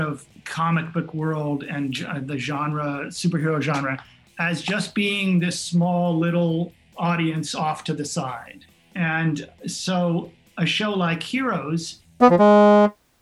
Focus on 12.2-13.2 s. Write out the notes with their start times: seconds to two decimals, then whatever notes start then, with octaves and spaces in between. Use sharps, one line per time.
12.21 B3
12.30 F3
12.39 G#3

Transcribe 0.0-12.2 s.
of comic book world and uh, the genre, superhero genre, as just being this small little audience off to the side. And so a show like Heroes